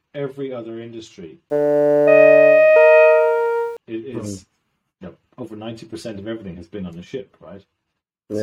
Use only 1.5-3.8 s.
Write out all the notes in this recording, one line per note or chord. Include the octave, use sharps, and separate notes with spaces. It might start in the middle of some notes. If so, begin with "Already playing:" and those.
D3
D#5
A#4